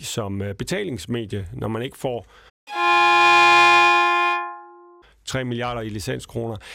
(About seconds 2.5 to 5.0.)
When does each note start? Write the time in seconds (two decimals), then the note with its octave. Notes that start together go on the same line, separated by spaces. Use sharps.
2.74 F4 G#5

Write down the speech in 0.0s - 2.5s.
som øh, betalingsmedie, når man ikke får